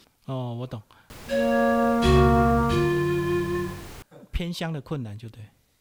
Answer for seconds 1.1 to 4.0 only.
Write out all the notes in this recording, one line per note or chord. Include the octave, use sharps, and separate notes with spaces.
A#3 C#5
C#2 B2 F#4
F#2 D3 F4